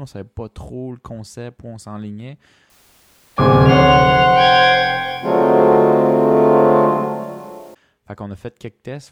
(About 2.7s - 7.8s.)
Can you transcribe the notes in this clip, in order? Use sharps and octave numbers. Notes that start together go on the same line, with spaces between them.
D1 C3 C5 G#5 D6
F1 C#5 F#5 C6 F7
G5 G#6
D3 F#3 G#3 A3 C4 F4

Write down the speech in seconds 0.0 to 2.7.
On savait pas trop le concept où on s'enlignait.